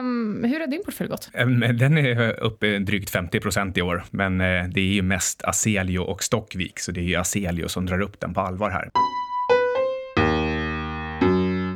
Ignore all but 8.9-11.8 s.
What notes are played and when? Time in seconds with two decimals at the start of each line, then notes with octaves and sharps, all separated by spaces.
8.95 B5
9.49 B4
9.75 C5
10.17 D#2
11.21 F#2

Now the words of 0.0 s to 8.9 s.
Um, hur har din portfölj gått? Um, den är uppe drygt 50 procent i år, men uh, det är ju mest Aselio och Stockvik, så det är ju Aselio som drar upp den på allvar här.